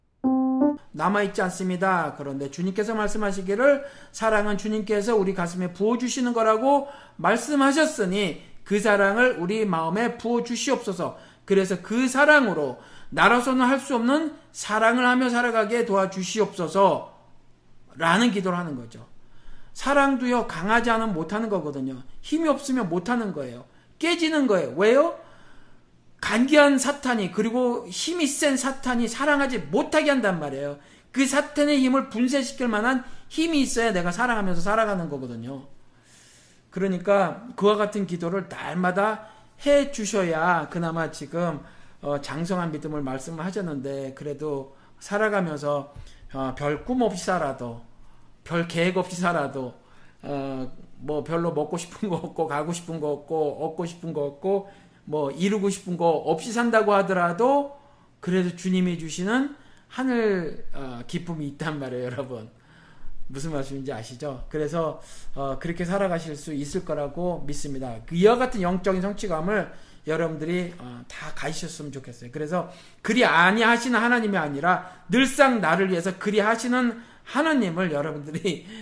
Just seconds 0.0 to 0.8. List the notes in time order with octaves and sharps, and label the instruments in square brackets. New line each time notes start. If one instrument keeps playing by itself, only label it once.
[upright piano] C4
D4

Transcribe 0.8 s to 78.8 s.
남아있지 않습니다. 그런데 주님께서 말씀하시기를 사랑은 주님께서 우리 가슴에 부어주시는 거라고 말씀하셨으니 그 사랑을 우리 마음에 부어주시옵소서. 그래서 그 사랑으로 나로서는 할 수 없는 사랑을 하며 살아가게 도와주시옵소서. 라는 기도를 하는 거죠. 사랑도요, 강하지 않으면 못하는 거거든요. 힘이 없으면 못하는 거예요. 깨지는 거예요. 왜요? 간기한 사탄이 그리고 힘이 센 사탄이 사랑하지 못하게 한단 말이에요. 그 사탄의 힘을 분쇄시킬 만한 힘이 있어야 내가 사랑하면서 살아가는 거거든요. 그러니까 그와 같은 기도를 날마다 해 주셔야 그나마 지금 어 장성한 믿음을 말씀을 하셨는데 그래도 살아가면서 어 별 꿈 없이 살아도 별 계획 없이 살아도 어 뭐 별로 먹고 싶은 거 없고 가고 싶은 거 없고 얻고 싶은 거 없고 뭐 이루고 싶은 거 없이 산다고 하더라도 그래도 주님이 주시는 하늘 어, 기쁨이 있단 말이에요, 여러분. 무슨 말씀인지 아시죠? 그래서 어, 그렇게 살아가실 수 있을 거라고 믿습니다. 그 이와 같은 영적인 성취감을 여러분들이 어, 다 가지셨으면 좋겠어요. 그래서 그리 아니하시는 하나님이 아니라 늘상 나를 위해서 그리 하시는 하나님을 여러분들이